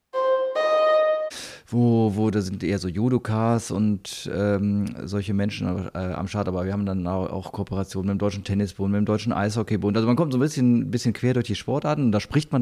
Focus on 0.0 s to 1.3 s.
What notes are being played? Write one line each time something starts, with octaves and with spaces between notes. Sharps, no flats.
C5
D#5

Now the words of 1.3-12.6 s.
wo, wo da sind eher so Judokas und ähm, solche Menschen äh, am Start. Aber wir haben dann auch, Kooperationen mit dem Deutschen Tennisbund, mit dem Deutschen Eishockeybund. Also man kommt so ein bisschen, bisschen quer durch die Sportarten und da spricht man